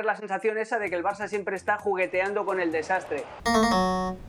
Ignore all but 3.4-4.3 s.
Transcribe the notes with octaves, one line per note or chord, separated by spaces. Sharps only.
A#3
A3
A#3
F#3